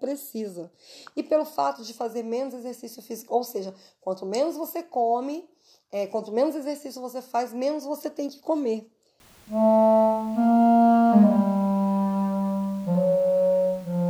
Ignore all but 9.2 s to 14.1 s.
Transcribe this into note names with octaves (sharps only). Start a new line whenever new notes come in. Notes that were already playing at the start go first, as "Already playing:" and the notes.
A3
A#3
G#3
G3
F3
F#3
F3